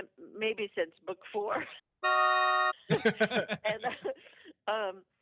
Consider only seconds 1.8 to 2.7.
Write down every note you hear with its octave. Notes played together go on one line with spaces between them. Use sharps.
F#4 D#5 D#6 F6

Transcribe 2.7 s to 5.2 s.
and uh, um,